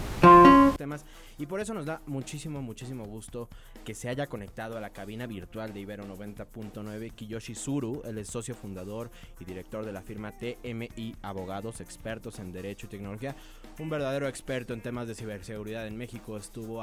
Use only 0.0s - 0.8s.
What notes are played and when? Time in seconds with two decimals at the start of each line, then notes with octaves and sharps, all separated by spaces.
0.23 F3 C6
0.45 C#4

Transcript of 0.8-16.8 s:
temas. Y por eso nos da muchísimo, muchísimo gusto que se haya conectado a la cabina virtual de Ibero 90.9 Kiyoshi Suru, el socio fundador y director de la firma TMI Abogados, expertos en Derecho y Tecnología. Un verdadero experto en temas de ciberseguridad en México. Estuvo